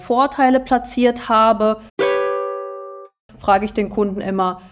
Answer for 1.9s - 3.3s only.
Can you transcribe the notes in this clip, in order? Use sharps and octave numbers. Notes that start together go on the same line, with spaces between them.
G4 B4 C#5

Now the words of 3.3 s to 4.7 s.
frage ich den Kunden immer,